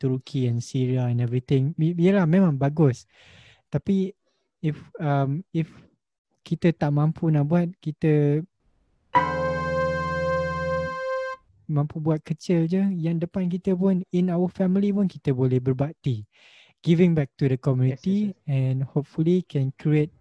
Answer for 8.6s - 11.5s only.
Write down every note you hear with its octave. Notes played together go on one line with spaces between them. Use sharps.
E2 D3 C5 B5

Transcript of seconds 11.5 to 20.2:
mampu buat kecil je. Yang depan kita pun in our family pun kita boleh berbakti. Giving back to the community yes, and hopefully can create